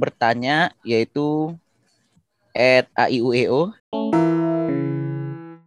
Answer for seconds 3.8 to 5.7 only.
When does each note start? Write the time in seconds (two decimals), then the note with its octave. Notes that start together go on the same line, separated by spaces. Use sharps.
3.93 A3 C#4
4.13 E3 F4 A#4 E5
4.69 C#3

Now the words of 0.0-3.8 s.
bertanya yaitu at AIUEO